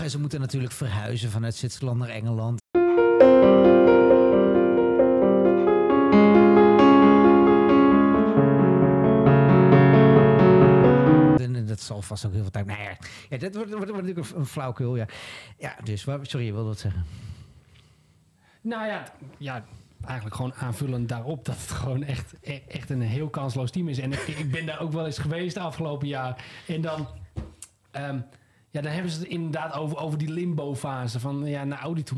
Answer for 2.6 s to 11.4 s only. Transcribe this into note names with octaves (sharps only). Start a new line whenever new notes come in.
F4
A#4
C4
G3
F4
A#4
C4
G3
F4
A#4
C4
G3
F4
G#4
C#4
G#3
F4
G#4
C#4
G#3
F4
G#4
C#4
G#3
A3
C#3
F#3
C#3
A3
C#3
F#3
C#3
A3
C#3
F#3
C#3
B3
D#3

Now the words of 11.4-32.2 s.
En dat zal vast ook heel veel tijd... Nou ja, ja dat wordt, wordt, wordt natuurlijk een, een flauwkul. Ja. ja, dus... waar- Sorry, je wilde wat zeggen. Nou ja, ja, eigenlijk gewoon aanvullend daarop dat het gewoon echt, e- echt een heel kansloos team is. En ik, ik ben daar ook wel eens geweest de afgelopen jaar. En dan, ehm, ja, dan hebben ze het inderdaad over, over die limbo-fase van ja, naar Audi toe.